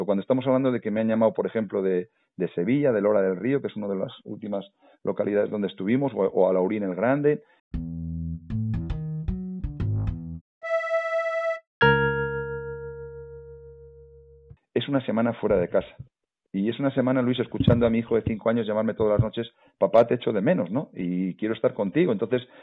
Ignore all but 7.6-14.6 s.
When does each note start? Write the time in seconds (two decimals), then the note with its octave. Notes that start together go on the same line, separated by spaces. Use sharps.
7.74 E2
8.50 A2
8.74 E2
8.90 D#3
9.28 F#3
9.64 D3
9.80 G#1
10.07 E2
10.64 E5
11.81 C#2 A#4 F6 G#6